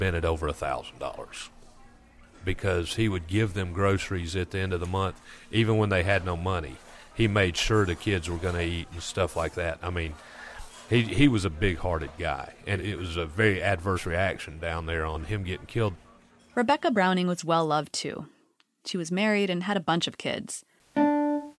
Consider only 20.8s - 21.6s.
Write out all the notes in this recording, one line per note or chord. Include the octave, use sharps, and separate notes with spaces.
D4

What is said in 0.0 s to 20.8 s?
Bennett over a thousand dollars because he would give them groceries at the end of the month, even when they had no money. He made sure the kids were going to eat and stuff like that. I mean, he he was a big-hearted guy, and it was a very adverse reaction down there on him getting killed. Rebecca Browning was well loved too. She was married and had a bunch of kids